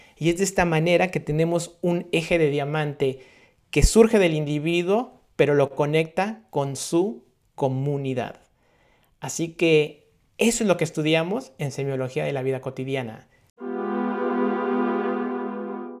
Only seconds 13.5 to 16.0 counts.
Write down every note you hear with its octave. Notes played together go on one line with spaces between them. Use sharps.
G#3 B3 F4 G4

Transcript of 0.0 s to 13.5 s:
Y es de esta manera que tenemos un eje de diamante que surge del individuo, pero lo conecta con su comunidad. Así que eso es lo que estudiamos en semiología de la vida cotidiana,